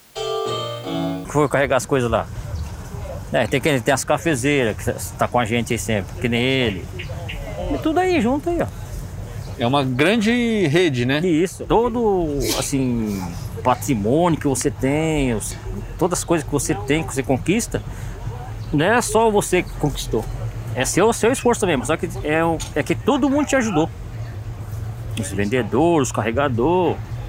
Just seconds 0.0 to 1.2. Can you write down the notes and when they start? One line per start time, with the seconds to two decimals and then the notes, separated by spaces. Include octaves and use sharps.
0.16 G4 A4 A#4 E5 F5
0.45 A#2 D4 C5 D#5
0.84 F#2 E3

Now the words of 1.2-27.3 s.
que foi carregar as coisas lá. É, tem, que, tem as cafezeiras, que tá com a gente aí sempre, que nem ele. E tudo aí junto aí, ó. É uma grande rede, né? Isso, todo assim patrimônio que você tem, todas as coisas que você tem, que você conquista, não é só você que conquistou. É seu, seu esforço também, mas só que é, é que todo mundo te ajudou. Os vendedores, os carregadores,